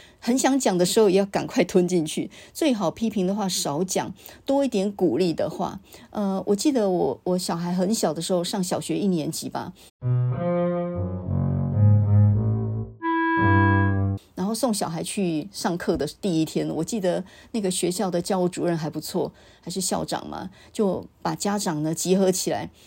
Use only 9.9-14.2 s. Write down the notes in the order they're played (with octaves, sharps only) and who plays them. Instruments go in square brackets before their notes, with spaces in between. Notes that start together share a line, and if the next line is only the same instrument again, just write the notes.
[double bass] B2
F3
F#2
F#1
G#2
G#2
A1
[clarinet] E4
[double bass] G2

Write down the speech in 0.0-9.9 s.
很想讲的时候，也要赶快吞进去。最好批评的话少讲，多一点鼓励的话。呃，我记得我我小孩很小的时候，上小学一年级吧，